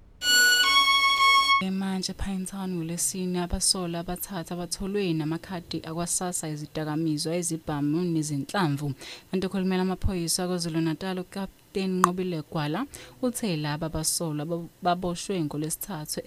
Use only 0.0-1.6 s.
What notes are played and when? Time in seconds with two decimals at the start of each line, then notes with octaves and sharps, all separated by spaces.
0.24 F#6
0.66 C#6
1.19 C#6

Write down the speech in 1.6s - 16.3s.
yemanje Pinetown ngolesine abasola abathathu abatholwe namakhadi akwasasa izidakamizwa ezibhamu nezinhlamvu. Kanti ukhulumela amaphoyisa kwaZulu Natal uKapteni Nqobile Gwala uthe laba basola bab- baboshwe ngolesithathu